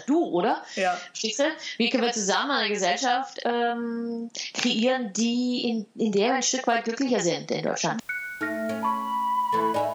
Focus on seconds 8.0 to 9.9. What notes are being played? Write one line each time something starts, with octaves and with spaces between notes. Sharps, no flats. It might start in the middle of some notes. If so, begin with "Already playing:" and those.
F#6 C#7
A3 D#4 F6 A#6
C#4
A5 B5 C#6
E3 A3
D#4 A#4 D5 E5 G#5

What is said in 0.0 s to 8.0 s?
Du, oder? Ja. Verstehst du? Wie können wir zusammen eine Gesellschaft ähm, kreieren, die in, in der wir ein Stück weit glücklicher sind in Deutschland?